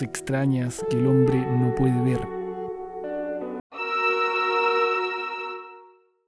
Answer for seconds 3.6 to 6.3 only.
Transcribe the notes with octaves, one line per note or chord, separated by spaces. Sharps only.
F#4 A#4 E6